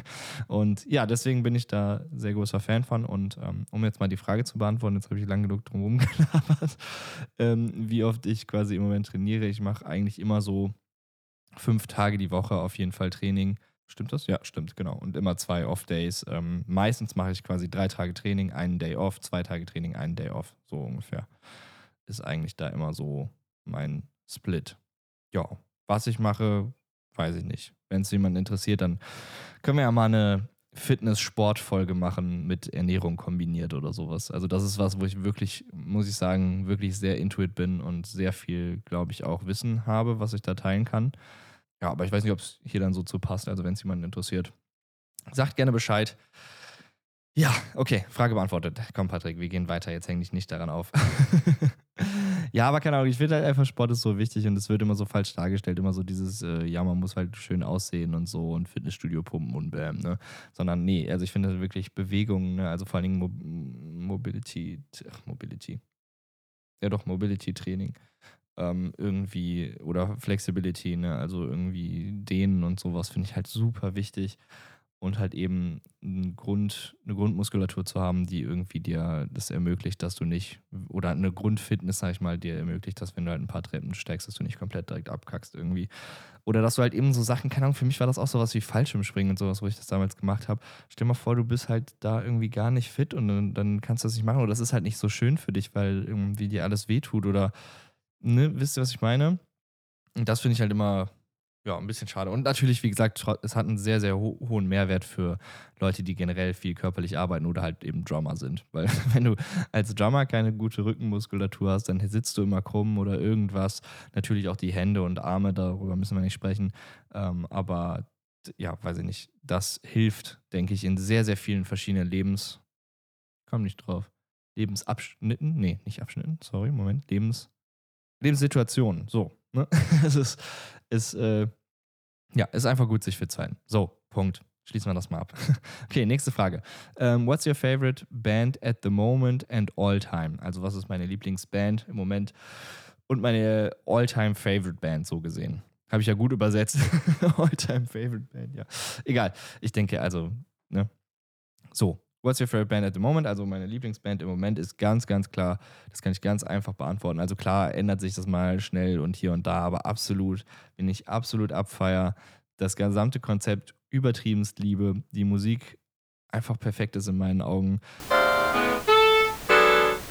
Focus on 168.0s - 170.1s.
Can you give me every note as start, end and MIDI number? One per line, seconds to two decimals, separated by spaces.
168.11 168.50 39
168.11 168.50 44
168.11 168.50 48
168.11 168.50 72
168.11 168.50 74
168.11 168.50 77
168.53 168.76 45
168.53 168.76 49
168.53 168.76 56
168.53 168.76 59
168.88 169.26 69
169.49 169.92 54
169.49 169.92 56
169.49 169.92 59
169.49 169.92 62
169.49 169.92 69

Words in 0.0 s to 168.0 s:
und ja, deswegen bin ich da sehr großer Fan von. Und ähm, um jetzt mal die Frage zu beantworten, jetzt habe ich lang genug drum rumgelabert, ähm, wie oft ich quasi im Moment trainiere. Ich mache eigentlich immer so fünf Tage die Woche auf jeden Fall Training Stimmt das? Ja, stimmt, genau. Und immer zwei Off-Days. Ähm, meistens mache ich quasi drei Tage Training, einen Day off, zwei Tage Training, einen Day off. So ungefähr. Ist eigentlich da immer so mein Split. Ja, was ich mache, weiß ich nicht. Wenn es jemand interessiert, dann können wir ja mal eine Fitness-Sport-Folge machen mit Ernährung kombiniert oder sowas. Also das ist was, wo ich wirklich, muss ich sagen, wirklich sehr intuit bin und sehr viel, glaube ich, auch Wissen habe, was ich da teilen kann. Ja, aber ich weiß nicht, ob es hier dann so zu passt. Also, wenn es jemanden interessiert, sagt gerne Bescheid. Ja, okay, Frage beantwortet. Komm, Patrick, wir gehen weiter. Jetzt häng dich nicht daran auf. Ja, aber keine Ahnung, ich finde halt einfach, Sport ist so wichtig und es wird immer so falsch dargestellt, immer so dieses, äh, ja, man muss halt schön aussehen und so und Fitnessstudio pumpen und bäm, ne? Sondern nee, also ich finde wirklich Bewegung, ne? also vor allen Dingen Mo Mobility, ach, Mobility. Ja doch, Mobility-Training. Ähm, irgendwie, oder Flexibility, ne? Also irgendwie Dehnen und sowas finde ich halt super wichtig und halt eben einen Grund, eine Grundmuskulatur zu haben, die irgendwie dir das ermöglicht, dass du nicht, oder eine Grundfitness, sag ich mal, dir ermöglicht, dass wenn du halt ein paar Treppen steigst, dass du nicht komplett direkt abkackst irgendwie. Oder dass du halt eben so Sachen, keine Ahnung, für mich war das auch sowas wie Fallschirmspringen und sowas, wo ich das damals gemacht habe. Stell dir mal vor, du bist halt da irgendwie gar nicht fit und dann, dann kannst du das nicht machen oder das ist halt nicht so schön für dich, weil irgendwie dir alles wehtut oder, ne, wisst ihr, was ich meine? Und das finde ich halt immer ja, ein bisschen schade. Und natürlich, wie gesagt, es hat einen sehr, sehr ho hohen Mehrwert für Leute, die generell viel körperlich arbeiten oder halt eben Drummer sind. Weil wenn du als Drummer keine gute Rückenmuskulatur hast, dann sitzt du immer krumm oder irgendwas. Natürlich auch die Hände und Arme, darüber müssen wir nicht sprechen. Ähm, aber ja, weiß ich nicht. Das hilft, denke ich, in sehr, sehr vielen verschiedenen Lebens. Ich komme nicht drauf. Lebensabschnitten? Nee, nicht Abschnitten, sorry, Moment. Lebens. Lebenssituationen. So, Ne? es ist, ist äh, ja, ist einfach gut, sich fit zu halten. So, Punkt. Schließen wir das mal ab. okay, nächste Frage. Um, ähm, what's your favorite band at the moment and all time? Also, was ist meine Lieblingsband im Moment und meine all-time favorite Band so gesehen? Habe ich ja gut übersetzt. all-time favorite Band, ja. Egal. Ich denke, also, ne? So, What's your favorite band at the moment? Also meine Lieblingsband im Moment ist ganz, ganz klar, das kann ich ganz einfach beantworten. Also klar ändert sich das mal schnell und hier und da, aber absolut, bin ich absolut abfeier. Das gesamte Konzept übertriebenst liebe, die Musik einfach perfekt ist in meinen Augen,